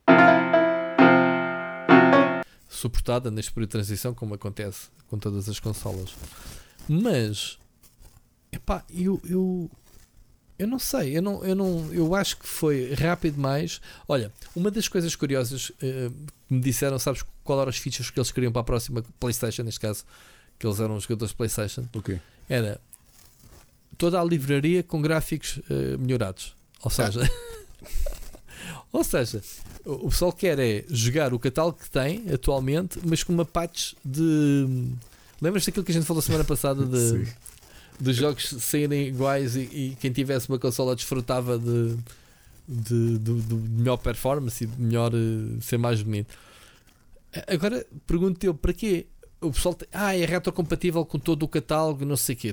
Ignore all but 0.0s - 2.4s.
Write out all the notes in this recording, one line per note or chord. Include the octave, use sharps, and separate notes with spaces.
C3 F3 E4
F4
E4
E4
C3 F3
C3 F3 F#4
C#4